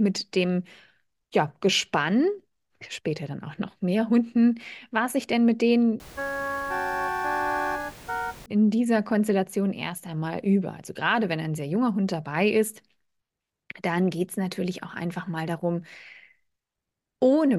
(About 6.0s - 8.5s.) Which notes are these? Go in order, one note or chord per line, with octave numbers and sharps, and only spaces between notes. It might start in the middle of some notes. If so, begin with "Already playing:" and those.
C#4 C#5
F#4 G5 A5
D4 G#5
A#4 F#5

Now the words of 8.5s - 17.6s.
in dieser Konstellation erst einmal über. Also gerade wenn ein sehr junger Hund dabei ist, dann geht es natürlich auch einfach mal darum, ohne